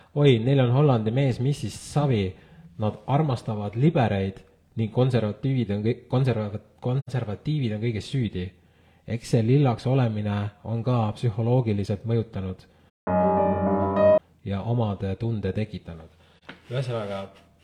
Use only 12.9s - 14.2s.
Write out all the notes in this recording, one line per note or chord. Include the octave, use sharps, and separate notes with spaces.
F#2 D#5
G3
F#2 D5
F#2
G2
G2
D#5